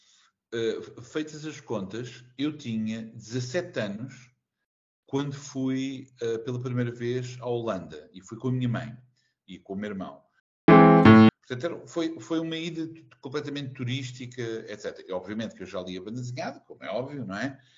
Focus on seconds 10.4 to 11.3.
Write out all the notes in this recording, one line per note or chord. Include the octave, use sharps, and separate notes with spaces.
E3 G#3 C4
A2